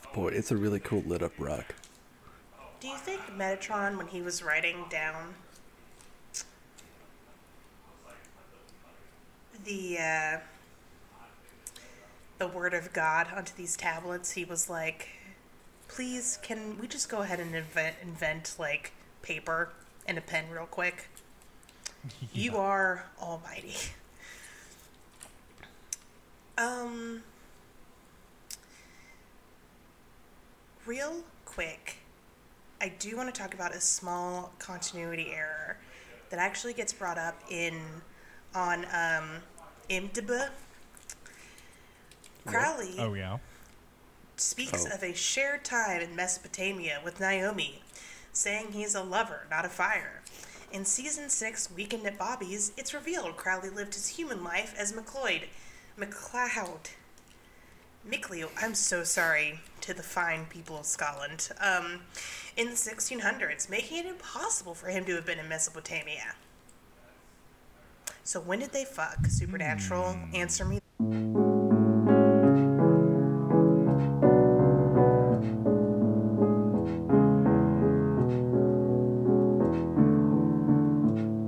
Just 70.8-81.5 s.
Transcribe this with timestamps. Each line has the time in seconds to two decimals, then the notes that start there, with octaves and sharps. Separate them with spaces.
71.00 A2
71.35 G#3 C#4 F#4
71.71 A2
72.06 G#3 C#4 F#4
72.43 C#3
72.79 E3 G#3 C#4 E4
73.15 C#3
73.50 E3 G#3 C#4 E4
73.86 C#2
74.22 B2 F#3 B3 D4
74.59 C#2
74.95 B2 F#3 B3 D4
75.30 A2
75.66 G#3 D4 G#4
76.01 A2
76.38 G#3 D4 G#4
76.74 E2
77.09 C#3 G#3
77.46 E2
77.82 C#3 G#3
78.17 B2
78.52 G#3 C#4 F#4
78.89 B2
79.25 G#3 C#4 F#4
79.60 E2
79.96 D3 A3
80.32 E2
80.68 D3 A3
81.04 A2